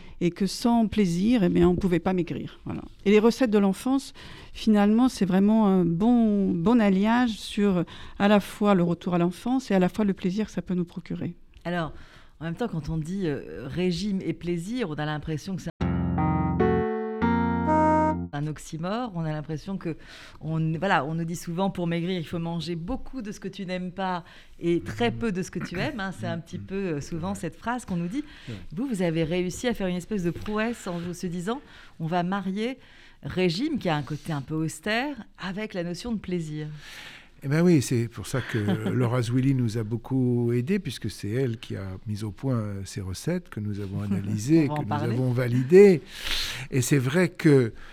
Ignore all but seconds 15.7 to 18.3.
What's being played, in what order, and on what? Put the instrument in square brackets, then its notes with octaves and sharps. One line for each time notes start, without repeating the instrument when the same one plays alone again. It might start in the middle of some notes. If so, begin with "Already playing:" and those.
[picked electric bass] C2 F2
[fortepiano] D#3
A3 F#4
[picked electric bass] F2 [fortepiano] A#3
[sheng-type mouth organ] D#4